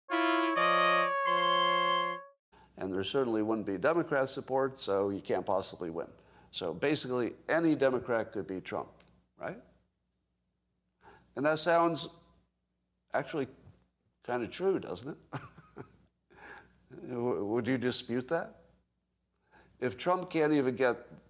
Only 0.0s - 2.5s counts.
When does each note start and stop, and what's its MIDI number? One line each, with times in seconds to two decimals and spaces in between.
0.10 0.49 64
0.10 0.49 65
0.10 2.29 73
0.55 1.05 53
0.55 1.05 74
0.55 1.05 75
1.26 2.13 53
1.26 2.13 72
1.26 2.13 84